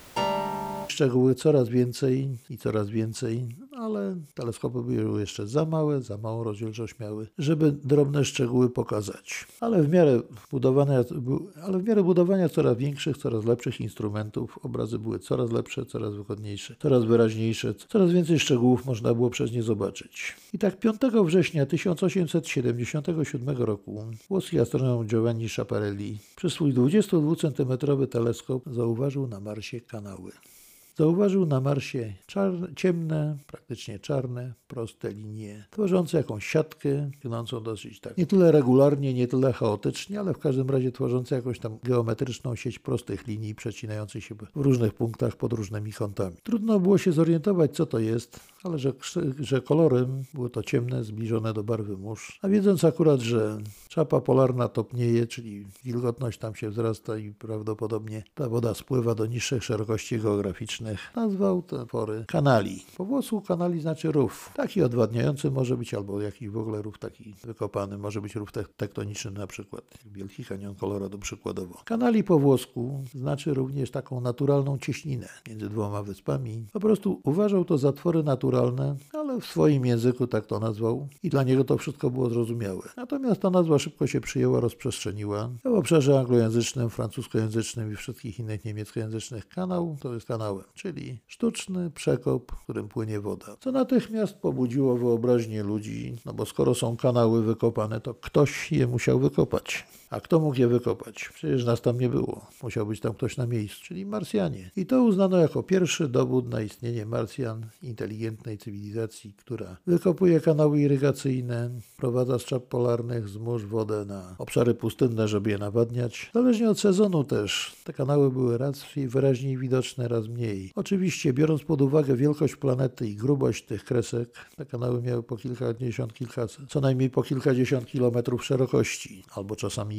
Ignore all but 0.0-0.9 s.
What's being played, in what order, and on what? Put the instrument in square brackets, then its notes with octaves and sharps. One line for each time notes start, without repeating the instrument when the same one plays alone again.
[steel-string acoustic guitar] D2 G3 G#3 E5 A5 A#5